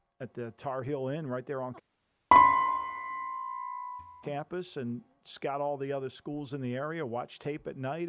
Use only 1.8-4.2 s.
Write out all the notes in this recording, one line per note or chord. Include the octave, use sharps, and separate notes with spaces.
B5 C6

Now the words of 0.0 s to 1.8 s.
at the Tar Heel Inn right there on oh.